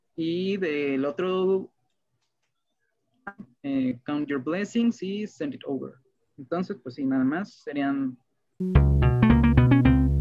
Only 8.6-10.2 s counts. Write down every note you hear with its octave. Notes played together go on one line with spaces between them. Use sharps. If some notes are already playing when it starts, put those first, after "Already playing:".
Already playing: F#3
C#2
B2
A3
C#2 A#3
A#3
B2 B3
C#4
C#2 C4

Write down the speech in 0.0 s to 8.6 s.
y del otro, eh, Count Your Blessings y Send It Over. Entonces, pues sí, nada más serían